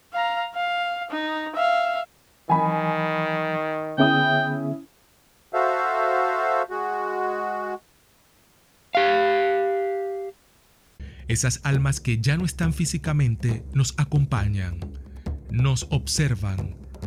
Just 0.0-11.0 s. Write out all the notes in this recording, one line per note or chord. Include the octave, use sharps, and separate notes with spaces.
F5 A#5
F5
D#4
E5 F5
D#3 E3 F#3 G#5 B5
D3 B3 C#4 E4 G#4 G5 D#6
F#4 A4 C5 E5 F5
G#3 F#4
G4 F5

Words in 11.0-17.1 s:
esas almas que ya no están físicamente nos acompañan, nos observan